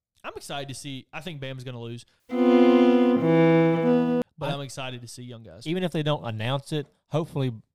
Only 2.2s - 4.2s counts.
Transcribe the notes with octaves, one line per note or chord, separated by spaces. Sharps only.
B3 C4 F4
E3
B3